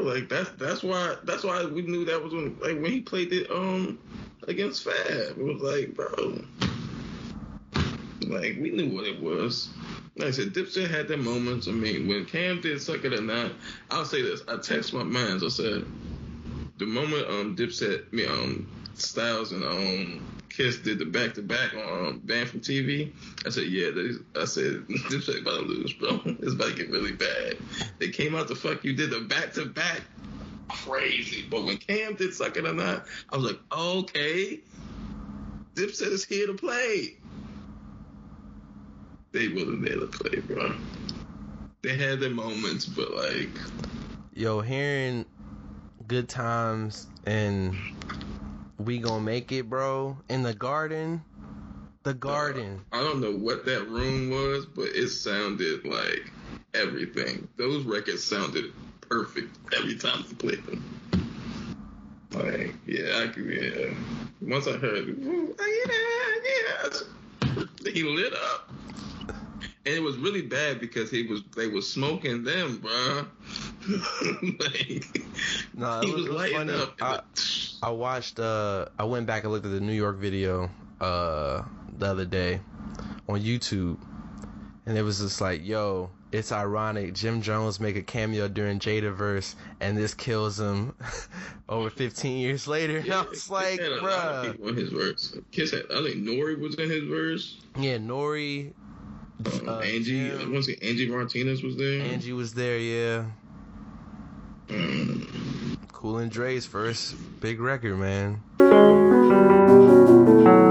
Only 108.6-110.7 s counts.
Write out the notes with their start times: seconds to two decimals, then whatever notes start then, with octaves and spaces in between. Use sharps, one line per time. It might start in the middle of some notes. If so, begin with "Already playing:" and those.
Already playing: C#4 F#4
108.71 G#3
108.91 G#3
109.11 B3
109.30 G3
109.50 G3
109.68 B2 G4
109.88 C#4 F#4
110.06 B2 F4
110.26 A3 E4
110.46 F#3